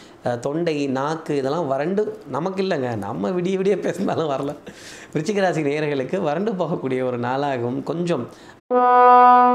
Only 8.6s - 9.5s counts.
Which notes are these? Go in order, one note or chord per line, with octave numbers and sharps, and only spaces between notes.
B3